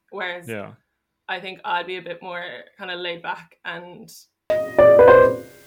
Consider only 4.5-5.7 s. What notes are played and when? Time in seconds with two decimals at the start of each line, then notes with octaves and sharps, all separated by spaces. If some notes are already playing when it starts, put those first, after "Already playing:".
Already playing: D#5
4.79 D5
4.99 B4
5.08 C5